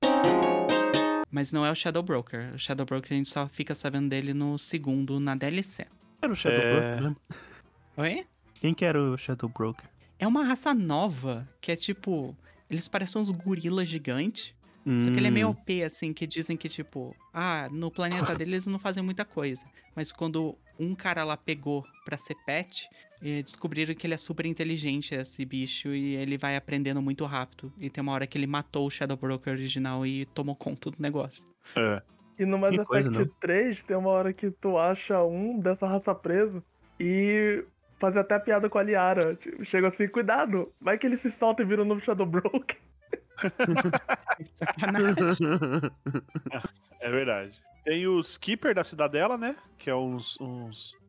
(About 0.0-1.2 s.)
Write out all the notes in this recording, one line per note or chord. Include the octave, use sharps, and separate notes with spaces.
C4 C#4 D#4 C#5
F3 F#3 G#3
C#5
D#4 C5 C#5
D#4 G#4 A5 C#6